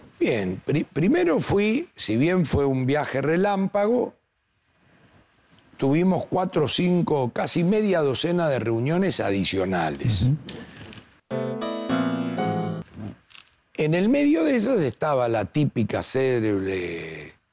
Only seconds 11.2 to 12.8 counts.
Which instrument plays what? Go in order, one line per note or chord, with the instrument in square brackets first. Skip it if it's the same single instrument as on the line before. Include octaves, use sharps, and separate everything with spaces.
[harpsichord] C3 [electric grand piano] A3 B3 A4
[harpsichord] E4 D5 D#5
[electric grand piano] A#2 F3 B3 [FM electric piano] C4 [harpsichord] F#4 E5 F5
[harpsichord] A1 G#2 [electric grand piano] F3 G#3 F#5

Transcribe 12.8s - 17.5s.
En el medio de esas estaba la típica célebre